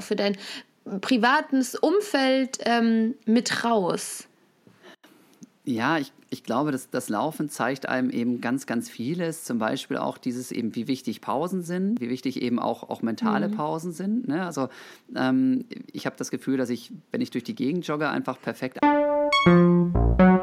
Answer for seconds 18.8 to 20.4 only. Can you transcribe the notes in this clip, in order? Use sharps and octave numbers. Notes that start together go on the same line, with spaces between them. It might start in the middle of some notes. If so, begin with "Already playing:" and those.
D4
C#6
F3
A#1
F#3